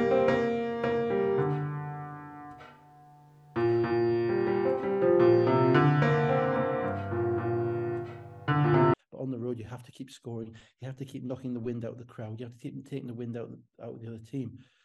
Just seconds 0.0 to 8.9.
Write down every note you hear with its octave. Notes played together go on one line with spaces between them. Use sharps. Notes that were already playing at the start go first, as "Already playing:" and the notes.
Already playing: G3 A#3
C4
A#3
A#3
G3
D3
A#2
A#2
G3
G3
C4
G3
F3
A#2
C3
D3
A#3
C4
A#3
G2
A#2
A#2
D3
A#2
C3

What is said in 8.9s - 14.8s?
but on the road you have to keep scoring. You have to keep knocking the wind out of the crowd. You have to keep taking the wind out out of the other team,